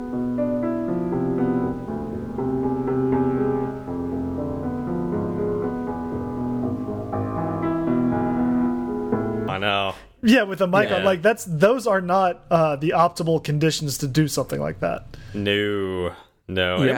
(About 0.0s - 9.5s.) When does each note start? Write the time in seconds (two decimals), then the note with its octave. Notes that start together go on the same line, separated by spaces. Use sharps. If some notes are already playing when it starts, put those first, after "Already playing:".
Already playing: B3 G#4
0.13 B2
0.38 D4
0.63 E4
0.88 F3
1.12 C3
1.38 B3
1.63 E1
1.88 D2
2.13 E1
2.38 C3
2.63 E2
2.87 C3
3.12 E2
3.37 G#3
3.62 G#3
3.87 F2
4.12 F1
4.38 D3
4.63 B3
4.87 F3
5.12 G#2
5.38 G#3
5.62 B3
5.87 E2
6.12 E1
6.37 B2
6.62 G#1
6.88 G#2
7.12 G#1
7.37 E3
7.63 E4
7.87 B2
8.12 B1
8.37 B3
8.63 F4
8.87 G#3
9.12 A2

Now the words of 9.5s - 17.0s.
I know. Yeah, with a mic yeah. on, like that's those are not uh, the optimal conditions to do something like that. No, no, yeah.